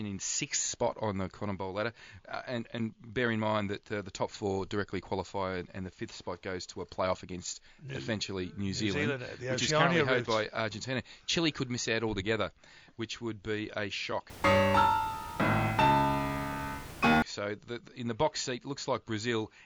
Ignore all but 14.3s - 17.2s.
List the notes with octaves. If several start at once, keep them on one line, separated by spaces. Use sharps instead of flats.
G2 C#5 D#6 C7
A5 A#5 E6 F6
G#1 A2
C#2 A5 E7
D#2 A#3 C#6 D#7